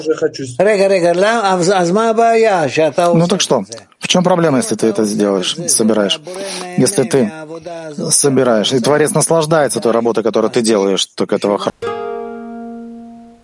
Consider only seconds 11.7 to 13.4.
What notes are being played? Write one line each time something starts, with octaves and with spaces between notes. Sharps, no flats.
A#3 G#4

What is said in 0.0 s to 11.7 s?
уже хочу... Ну так что? В чем проблема, если ты это сделаешь, собираешь? Если ты собираешь, и Творец наслаждается той работой, которую ты делаешь, так этого